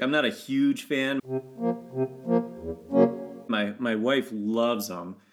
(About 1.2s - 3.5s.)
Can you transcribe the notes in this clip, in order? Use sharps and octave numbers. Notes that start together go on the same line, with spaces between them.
C3
F3 A#3
C3
F3 A#3
E2
C#3 F#3 A#3 C#4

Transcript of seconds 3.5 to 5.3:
My my wife loves them.